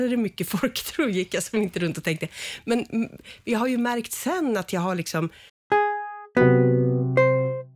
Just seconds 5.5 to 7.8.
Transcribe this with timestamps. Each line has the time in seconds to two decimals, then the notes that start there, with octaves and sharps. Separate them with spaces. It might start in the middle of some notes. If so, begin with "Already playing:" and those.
5.72 G#4
6.37 C3 F#3 B3 F#4
7.17 C5